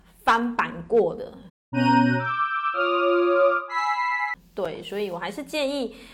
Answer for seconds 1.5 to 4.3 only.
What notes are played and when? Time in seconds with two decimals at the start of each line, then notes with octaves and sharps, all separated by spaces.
1.72 B2 C#4 A#5 F#6 G6 D#7
2.18 D6 E6 G6
2.73 F4 C#5 D6 D#6 F6
3.68 G#5 B5 E6 B6 C7